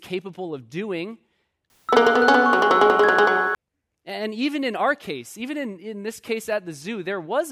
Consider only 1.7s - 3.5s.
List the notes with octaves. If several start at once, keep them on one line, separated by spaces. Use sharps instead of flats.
E6
B3
A#3 F#6
A#3
B3
F#6
C#4
B3
C#6
F#3
G#3
F#3 E6
G#3
F#3
G#3
G#6
F#3 F#6
G#3
F#3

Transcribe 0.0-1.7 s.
capable of doing.